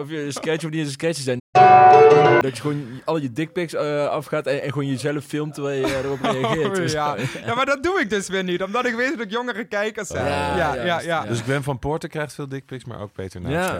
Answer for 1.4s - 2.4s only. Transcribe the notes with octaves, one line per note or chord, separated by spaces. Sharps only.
A2 G3 F#4
G3 A4
D#3 D4
B2 F4 F5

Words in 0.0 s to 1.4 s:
Of je een sketch of niet eens een sketch zijn.